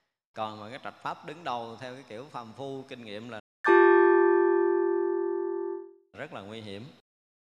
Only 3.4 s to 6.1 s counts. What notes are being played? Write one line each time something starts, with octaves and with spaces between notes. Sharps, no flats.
F4 G4 A5 D6 G6 A6